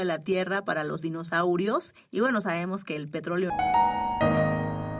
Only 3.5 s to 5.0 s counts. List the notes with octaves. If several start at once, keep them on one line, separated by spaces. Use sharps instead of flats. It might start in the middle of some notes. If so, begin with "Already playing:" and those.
Already playing: D#2 D#3 G#5
F#5
A#5
G#1 G#2 D#3 A#3 D#5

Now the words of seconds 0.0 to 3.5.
la Tierra para los dinosaurios. Y bueno, sabemos que el petróleo